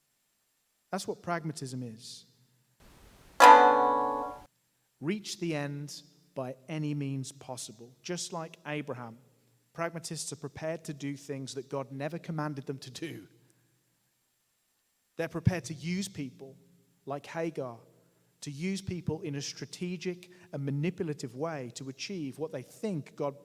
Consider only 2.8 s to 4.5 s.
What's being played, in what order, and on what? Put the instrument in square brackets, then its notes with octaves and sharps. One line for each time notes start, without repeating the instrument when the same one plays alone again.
[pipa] D3 B3 C#4